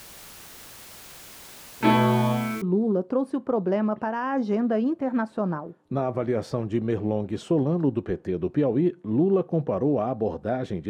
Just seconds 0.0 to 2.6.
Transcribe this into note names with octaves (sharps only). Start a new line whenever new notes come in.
B2 A3 E4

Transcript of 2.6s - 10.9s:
Lula trouxe o problema para a agenda internacional. Na avaliação de Merlong Solano, do PT do Piauí, Lula comparou a abordagem de